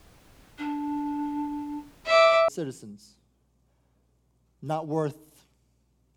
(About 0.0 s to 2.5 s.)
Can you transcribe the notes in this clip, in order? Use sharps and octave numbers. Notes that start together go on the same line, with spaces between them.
D4
E5 D6